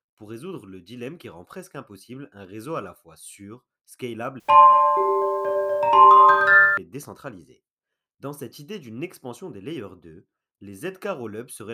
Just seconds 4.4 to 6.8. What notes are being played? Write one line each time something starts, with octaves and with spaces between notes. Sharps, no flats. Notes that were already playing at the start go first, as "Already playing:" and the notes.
D5 A5 C6
D5
G4
D5
D5
D5
A#5
G4 A5 C6
C6 D#6
D5
D#6 G6
D5 G6
F6 A6